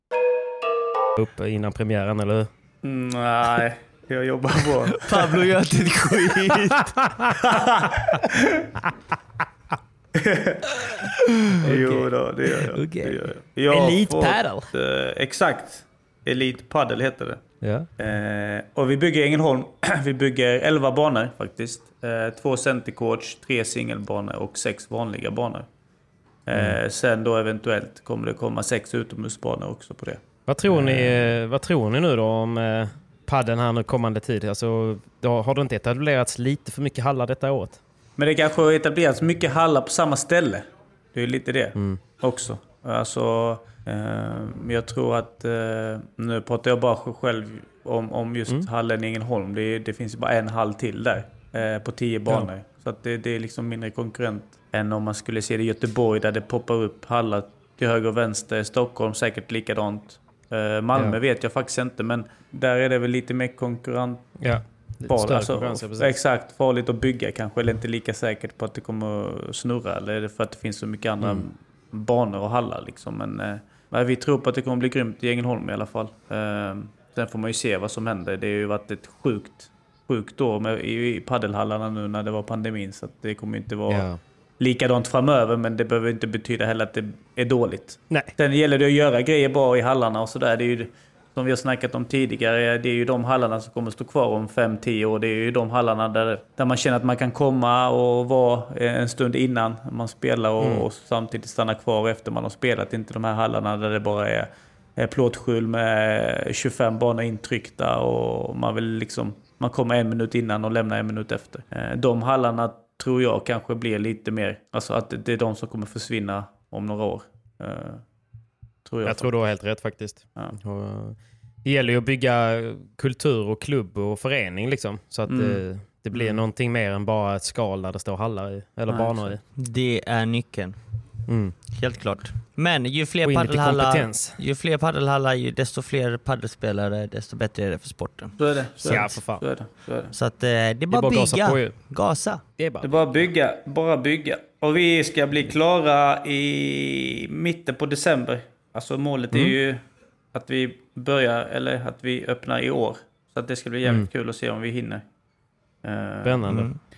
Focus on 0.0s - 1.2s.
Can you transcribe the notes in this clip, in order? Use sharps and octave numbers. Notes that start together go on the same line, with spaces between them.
B4 D#5 A#5 G#6 D#7
A#4 E5 D6 E7 F7
A4 C5 G5 A5 B5 D6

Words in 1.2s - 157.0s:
upp innan premiären, eller hur? Nej, jag jobbar på. Pablo gör inte ett skit! Jo då, det gör jag. Det gör jag. jag Elite fått, eh, exakt. Elite paddle heter det. Ja. Eh, och vi bygger i Ängelholm. vi bygger 11 banor faktiskt. Eh, två centercourts, tre singelbanor och sex vanliga banor. Eh, Sen då eventuellt kommer det komma sex utomhusbanor också på det. Vad, tror ni, eh, vad tror ni nu då om eh, padden här nu kommande tid? Alltså, har det inte etablerats lite för mycket hallar detta året? Men det kanske har etablerats mycket hallar på samma ställe. Det är lite det också. Alltså, eh, jag tror att... Eh, nu pratar jag bara själv om, om just hallen i Ängelholm. Det, det finns bara en hall till där. Eh, på tio banor. Så att det, det är liksom mindre konkurrent än om man skulle se det i Göteborg där det poppar upp hallar till höger och vänster. Stockholm säkert likadant. Malmö Ja. vet jag faktiskt inte men där är det väl lite mer konkurrent Ja. Större alltså, ja, exakt, farligt att bygga kanske, eller inte lika säkert på att det kommer att snurra. Eller är det för att det finns så mycket andra Mm. banor och hallar liksom. Men nej, vi tror på att det kommer bli grymt i Ängelholm i alla fall. Eh, sen får man ju se vad som händer. Det har ju varit ett sjukt, sjukt år med, i, i paddelhallarna nu när det var pandemin. Så att det kommer inte vara Ja. likadant framöver, men det behöver inte betyda heller att det är dåligt. Nej. Sen gäller det att göra grejer bra i hallarna och sådär. Det är ju, som vi har snackat om tidigare, det är ju de hallarna som kommer stå kvar om 5-10 år. Det är ju de hallarna där, där man känner att man kan komma och vara en stund innan man spelar och, Mm. och samtidigt stanna kvar efter man har spelat. Inte de här hallarna där det bara är, plåtskjul med 25 banor intryckta och man vill liksom... Man kommer en minut innan och lämnar en minut efter. Eh, De hallarna tror jag kanske blir lite mer... Alltså att det är de som kommer försvinna om några år. Tror jag. Jag tror du har helt rätt faktiskt. Ja. Och, det gäller ju att bygga kultur och klubb och förening liksom. Så att Mm. eh, det blir någonting mer än bara ett skal där det står hallar i. Eller Nej, banor i. Det är nyckeln. Mm. Helt klart. Men ju fler paddelhallar, ju fler paddelhallar, desto fler paddelspelare, desto bättre är det för sporten. Så är det. Så är Ja, det. för fan. Så är det. Så är det. Så att eh, det är Det är bara bara att gasa bygga. på ju. Gasa. Det är Det är bara... bara att bygga. Bara bygga. Och vi ska bli klara i mitten på december. Alltså målet Mm. är ju att vi börjar, eller att vi öppnar i år. Så att det ska bli jävligt Mm. kul att se om vi hinner. Eh, Spännande. Mm.